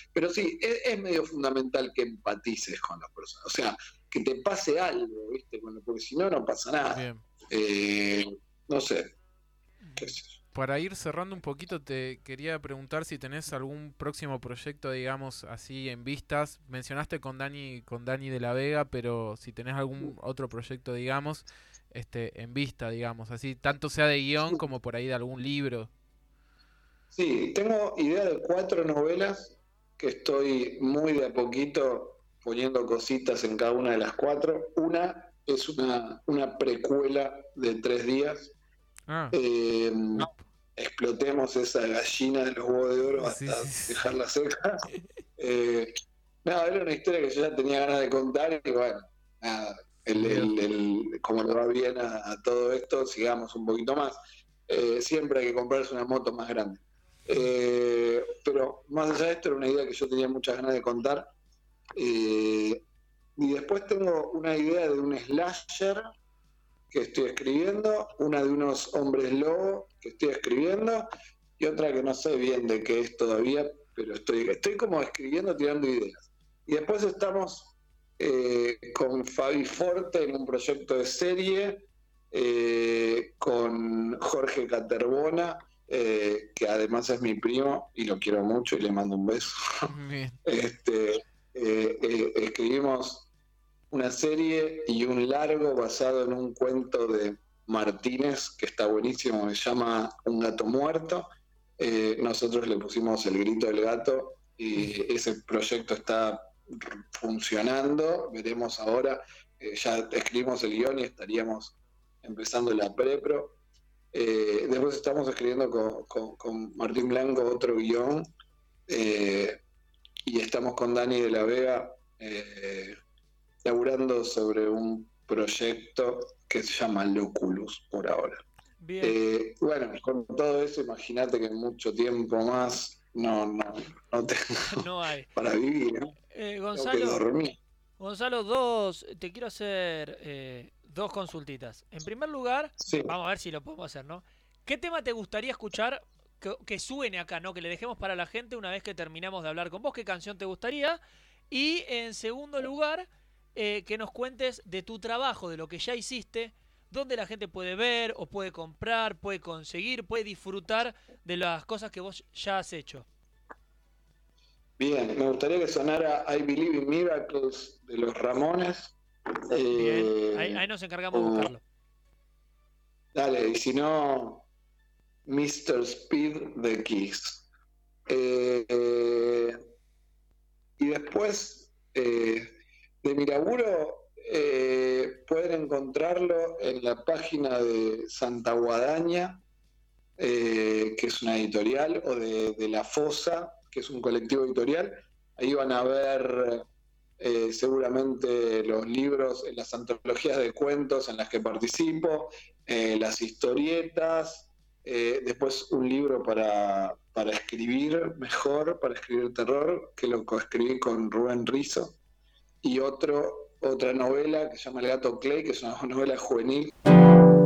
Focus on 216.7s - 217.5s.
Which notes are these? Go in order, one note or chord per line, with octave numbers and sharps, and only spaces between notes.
D3 F3 G3 B3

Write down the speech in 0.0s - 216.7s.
Pero sí, es, es medio fundamental que empatices con las personas. O sea, que te pase algo, ¿viste? Porque si no, no pasa nada. Eh, no sé. ¿Qué sé yo? Para ir cerrando un poquito, te quería preguntar si tenés algún próximo proyecto, digamos, así en vistas. Mencionaste con Dani, con Dani de la Vega, pero si tenés algún otro proyecto, digamos, este, en vista, digamos, así, tanto sea de guion como por ahí de algún libro. Sí, tengo idea de cuatro novelas que estoy muy de a poquito poniendo cositas en cada una de las cuatro. Una es una, una precuela de tres días Ah. Eh, explotemos esa gallina de los huevos de oro hasta Sí, sí, dejarla seca. Eh, nada, era una historia que yo ya tenía ganas de contar y bueno, nada, el, el- el- como le va bien a, a todo esto, sigamos un poquito más. Eh, siempre hay que comprarse una moto más grande. Eh, pero más allá de esto, era una idea que yo tenía muchas ganas de contar. Eh, y después tengo una idea de un slasher que estoy escribiendo, una de unos hombres lobo que estoy escribiendo y otra que no sé bien de qué es todavía, pero estoy, estoy como escribiendo, tirando ideas. Y después estamos eh, con Fabi Forte en un proyecto de serie, eh, con Jorge Caterbona, eh, que además es mi primo y lo quiero mucho y le mando un beso. Bien. Este, escribimos una serie y un largo basado en un cuento de Martínez que está buenísimo, se llama Un gato muerto. Eh, nosotros le pusimos el grito del gato y ese proyecto está funcionando. Veremos ahora, eh, ya escribimos el guion y estaríamos empezando la prepro. Eh, después estamos escribiendo con, con- con Martín Blanco otro guion. eh, y estamos con Dani de la Vega eh, laburando sobre un proyecto que se llama Loculus por ahora. Bien. Bueno, con todo eso, imagínate que mucho tiempo más no, no, no tengo No hay. para vivir, ¿no? Eh, Gonzalo, dormir. Gonzalo, dos, te quiero hacer eh, dos consultitas. En primer lugar, Sí. vamos a ver si lo podemos hacer, ¿no? ¿Qué tema te gustaría escuchar que, que suene acá, ¿no? Que le dejemos para la gente una vez que terminamos de hablar con vos. ¿Qué canción te gustaría? Y en segundo lugar, eh, que nos cuentes de tu trabajo, de lo que ya hiciste, dónde la gente puede ver o puede comprar, puede conseguir, puede disfrutar de las cosas que vos ya has hecho. Bien, me gustaría que sonara I Believe in Miracles de los Ramones. Eh, Ahí, ahí nos encargamos de o- buscarlo. Dale, y si no, Mr. Speed de Kiss. Eh, eh, y después, eh, de mi laburo, eh, pueden encontrarlo en la página de Santa Guadaña, eh, que es una editorial, o de, La Fosa, que es un colectivo editorial. Ahí van a ver eh, seguramente los libros, en las antologías de cuentos en las que participo, eh, las historietas, después un libro para, para escribir mejor, para escribir terror, que lo coescribí con Rubén Rizo, y otro, otra novela que se llama El gato Clay, que es una novela juvenil